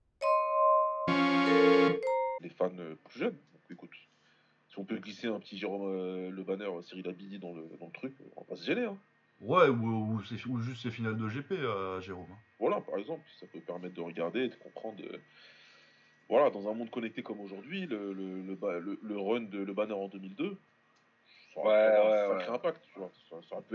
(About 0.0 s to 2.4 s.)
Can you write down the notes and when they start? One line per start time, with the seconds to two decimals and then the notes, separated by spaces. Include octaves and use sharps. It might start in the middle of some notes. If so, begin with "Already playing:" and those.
0.21 C#5 D#5 C6
1.08 F3 C#4
1.46 A4 A#4
2.03 C5 A#5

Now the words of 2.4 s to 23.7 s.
les fans euh, plus jeunes. Donc écoute, si on peut glisser un petit Jérôme euh, Le Banner, Cyril Abidi dans le, dans le truc, on va pas se gêner. Hein. Ouais, ou, ou, juste ces finales de GP, euh, Jérôme. Voilà, par exemple, ça peut permettre de regarder et de comprendre. euh, voilà, dans un monde connecté comme aujourd'hui, le, le, le, ba- le- le run de Le Banner en 2002, ça aurait Ouais, pu avoir ouais, un sacré ouais. impact, tu vois. Ça, ça aurait pu